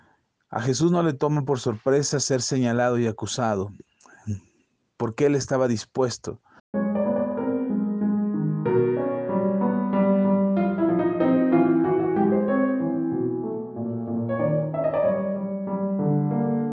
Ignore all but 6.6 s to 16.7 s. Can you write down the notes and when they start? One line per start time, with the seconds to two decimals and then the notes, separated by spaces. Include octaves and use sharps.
6.74 G#3 C#5
6.95 D5
7.06 B3
7.16 D5
7.37 C4 A#4
7.70 G#3
8.01 G#3
8.34 D#3
8.66 B2 A#4
8.97 C#4
9.29 G3
9.61 B3
9.93 G3
10.25 G3
10.57 F3 F4
10.78 E4
10.89 F3
10.99 D#4
11.20 C4 D#4
11.52 E3 F4
11.84 E3 F#4
12.00 F#4
12.16 G#3 G4
12.32 C5
12.48 C4 C#5
12.80 E3
13.12 B2
13.43 A3
13.76 A#2
14.07 A#2
14.29 C#5
14.39 D#3 D5
14.72 C#4 E5
14.84 D#5
14.94 D5
15.03 G3 C#5
15.35 G3
15.67 G3
15.99 D3
16.31 A#3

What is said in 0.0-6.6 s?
A Jesús no le toma por sorpresa ser señalado y acusado, porque Él estaba dispuesto